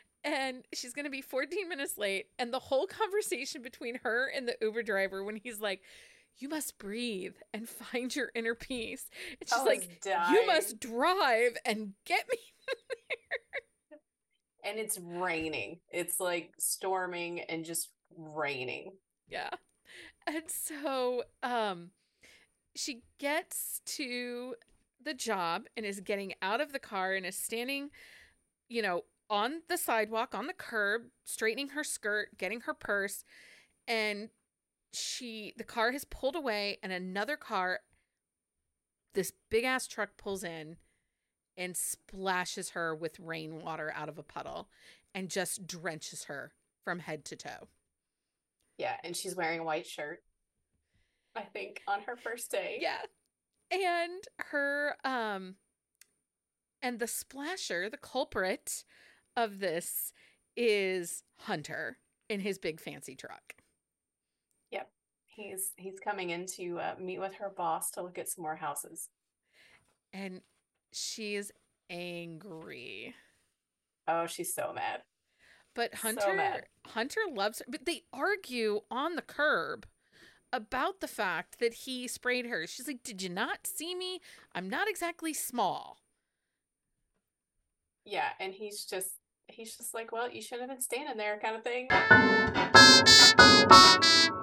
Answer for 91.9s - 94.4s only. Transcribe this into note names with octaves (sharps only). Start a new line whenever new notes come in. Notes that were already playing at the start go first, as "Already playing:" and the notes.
Already playing: A4 G#6 C7
F#6 A6
C5 E6 G#6
A4
G#4 D#6 F#6
F#4 C#6 E6
E4